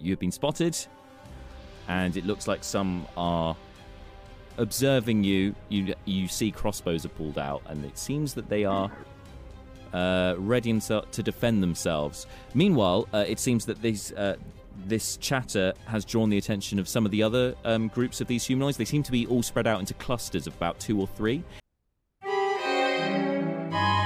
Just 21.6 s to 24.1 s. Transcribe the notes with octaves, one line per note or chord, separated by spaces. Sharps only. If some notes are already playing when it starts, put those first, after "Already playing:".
G4 G#4 B5
C#4 F#4 C5 D#5 G5
E3 G3 C#4
E3
G2 D#4 D#5 G#5 B5 C6